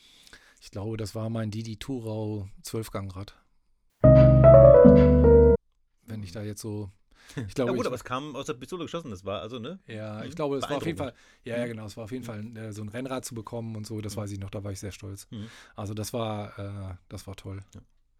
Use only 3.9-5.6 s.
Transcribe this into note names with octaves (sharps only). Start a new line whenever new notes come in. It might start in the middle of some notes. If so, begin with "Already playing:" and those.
C2 C3 D#3 G#3 D#5
E5
C#5
D5
B4
D2 D3 G3 B3
A#4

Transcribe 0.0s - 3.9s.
ich glaube, das war mein Didi Thurau Zwölfgangrad.